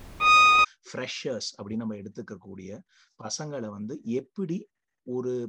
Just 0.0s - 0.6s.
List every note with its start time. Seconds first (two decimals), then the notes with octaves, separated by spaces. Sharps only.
0.23 D#6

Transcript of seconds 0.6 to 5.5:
ஃப்ரெஷர்ஸ் அப்படின்னு நம்ம எடுத்துக்கக்கூடிய பசங்களை வந்து எப்படி ஒரு